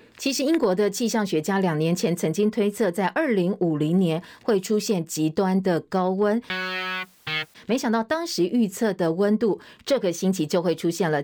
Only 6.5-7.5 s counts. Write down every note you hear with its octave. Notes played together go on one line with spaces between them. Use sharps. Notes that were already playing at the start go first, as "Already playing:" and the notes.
Already playing: F#3
D#3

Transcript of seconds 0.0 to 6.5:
其实，英国的气象学家两年前曾经推测，在二零五零年会出现极端的高温。